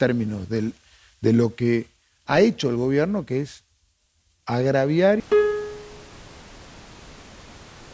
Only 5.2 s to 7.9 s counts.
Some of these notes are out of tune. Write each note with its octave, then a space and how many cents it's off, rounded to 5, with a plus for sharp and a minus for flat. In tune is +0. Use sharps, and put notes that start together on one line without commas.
G#4 +15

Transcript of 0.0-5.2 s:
términos de lo que ha hecho el gobierno, que es agraviar